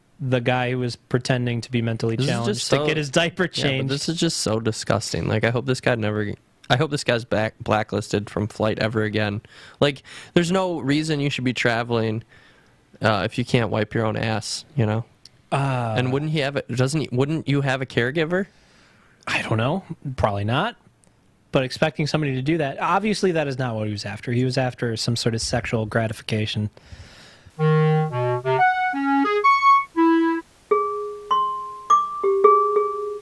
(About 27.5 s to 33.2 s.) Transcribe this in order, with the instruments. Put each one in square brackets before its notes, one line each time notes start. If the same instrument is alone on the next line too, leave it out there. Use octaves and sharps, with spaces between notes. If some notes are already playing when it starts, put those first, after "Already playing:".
[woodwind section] D#3
B2
C3
F#5
C#4
G#4
C#6
E4
[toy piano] G#4
C6
D6
G4
G#4
G#4